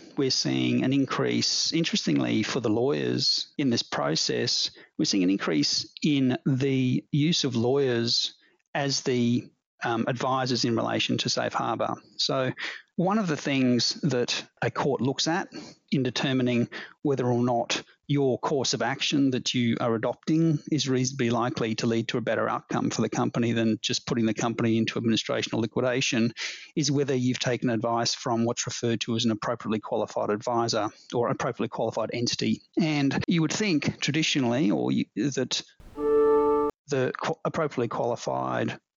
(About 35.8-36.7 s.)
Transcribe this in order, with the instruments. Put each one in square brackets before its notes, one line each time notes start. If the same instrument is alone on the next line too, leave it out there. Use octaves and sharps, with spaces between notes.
[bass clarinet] D4 [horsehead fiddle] A4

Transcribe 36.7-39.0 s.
the appropriately qualified